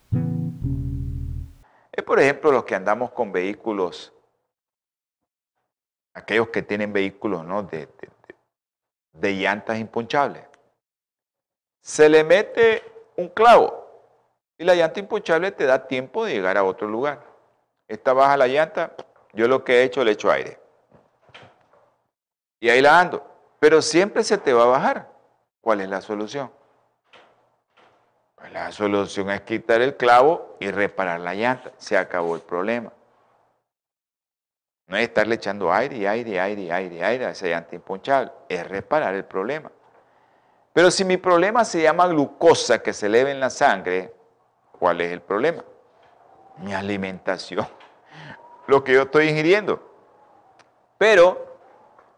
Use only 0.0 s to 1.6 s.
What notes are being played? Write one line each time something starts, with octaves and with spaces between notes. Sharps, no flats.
A2 C#3 E3 B3
D#1 C3 C#4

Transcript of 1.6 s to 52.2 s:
Es por ejemplo los que andamos con vehículos aquellos que tienen vehículos ¿no? de, llantas impunchables. Se le mete un clavo y la llanta impunchable te da tiempo de llegar a otro lugar. Esta baja la llanta, yo lo que he hecho le echo aire. Y ahí la ando. Pero siempre se te va a bajar. ¿Cuál es la solución? Pues la solución es quitar el clavo y reparar la llanta. Se acabó el problema. No es estarle echando aire, aire, aire, aire, aire a esa llanta impunchable. Es reparar el problema. Pero si mi problema se llama glucosa que se eleva en la sangre, ¿cuál es el problema? Mi alimentación, lo que yo estoy ingiriendo. Pero